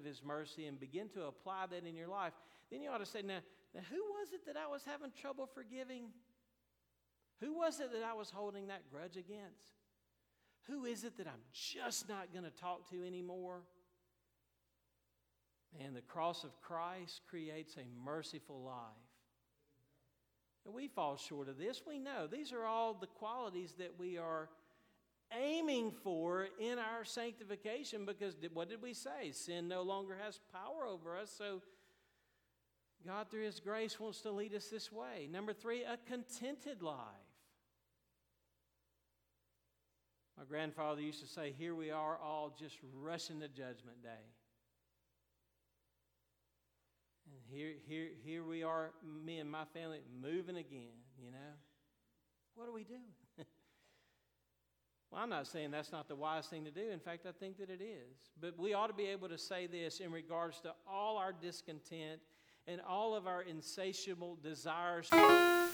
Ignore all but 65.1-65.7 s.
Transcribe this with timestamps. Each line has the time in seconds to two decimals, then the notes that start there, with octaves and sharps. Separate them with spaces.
65.12 E4
65.18 G#4
65.23 C#5
65.29 F4